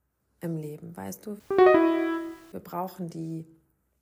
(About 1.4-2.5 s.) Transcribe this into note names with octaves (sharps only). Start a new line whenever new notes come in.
G4
F#4
D#5
E4